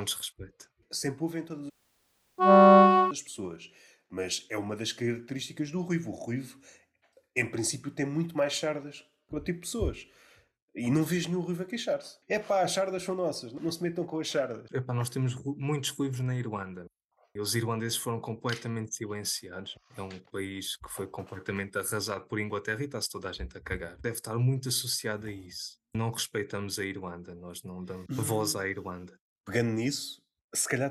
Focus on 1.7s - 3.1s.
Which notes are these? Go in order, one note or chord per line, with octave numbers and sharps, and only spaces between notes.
G3 F#4